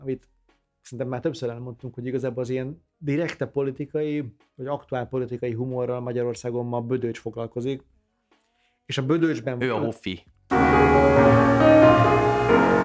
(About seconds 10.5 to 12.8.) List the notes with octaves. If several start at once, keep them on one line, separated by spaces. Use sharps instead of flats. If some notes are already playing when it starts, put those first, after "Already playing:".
F1 D#2 C#3 F#4
G#4
C#4
A#1 A#2 C#4
C#4
D#4
B1 A#2 F4
G#4
F#1 F#2 C#3 A#4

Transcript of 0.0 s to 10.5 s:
amit szerintem már többször elmondtunk, hogy igazából az ilyen direkte politikai, vagy aktuál politikai humorral Magyarországon ma Bödöcs foglalkozik, és a Bödöcsben... Ő a hofi.